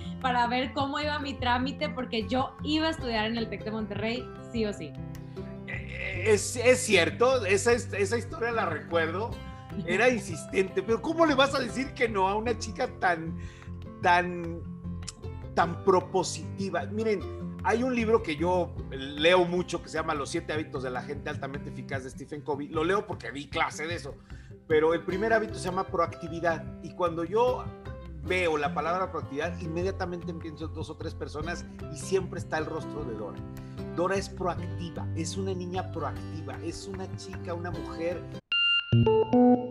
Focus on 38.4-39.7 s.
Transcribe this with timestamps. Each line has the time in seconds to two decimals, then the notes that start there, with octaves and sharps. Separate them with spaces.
38.52 F6
38.93 A#2
39.06 A4
39.33 B3